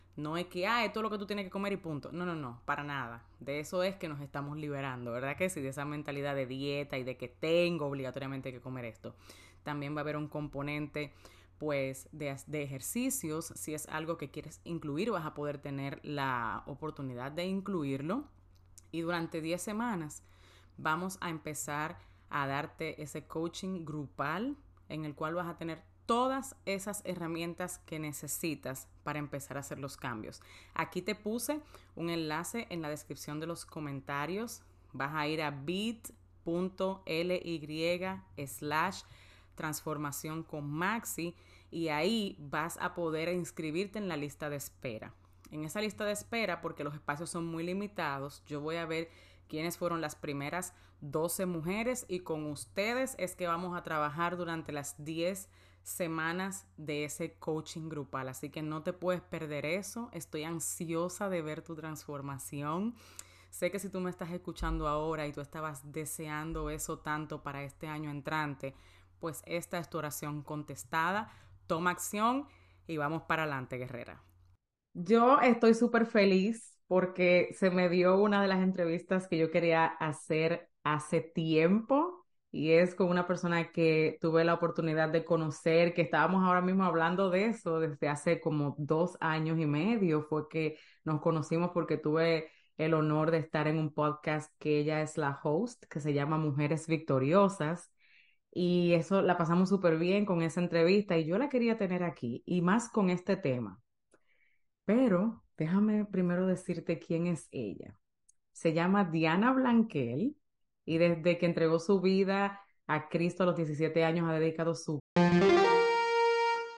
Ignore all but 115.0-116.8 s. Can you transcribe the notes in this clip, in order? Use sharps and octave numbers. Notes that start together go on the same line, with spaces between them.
F3
F3
G3
F4
G4
A#4